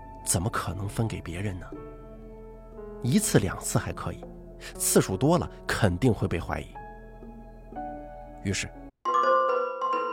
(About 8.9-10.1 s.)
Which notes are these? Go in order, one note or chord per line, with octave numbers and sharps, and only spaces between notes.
F4 B4 C6
D6
C5 C6
B4 B5
C6
E4 A4 B4 C5 B5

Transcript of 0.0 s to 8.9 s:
怎么可能分给别人呢？一次两次还可以，次数多了肯定会被怀疑。于是。